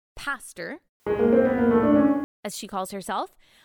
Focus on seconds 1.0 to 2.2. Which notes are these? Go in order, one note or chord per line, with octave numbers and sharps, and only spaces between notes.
G#3
A#3
C4
B3
A#3
A3
D4
C#4